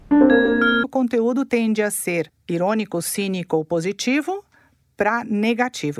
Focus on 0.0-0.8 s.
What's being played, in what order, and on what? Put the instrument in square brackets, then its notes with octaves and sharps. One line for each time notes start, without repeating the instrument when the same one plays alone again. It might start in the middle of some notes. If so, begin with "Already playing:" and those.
[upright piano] D4
C4
[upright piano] A#3 [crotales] G#6
[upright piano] A#3
[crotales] F6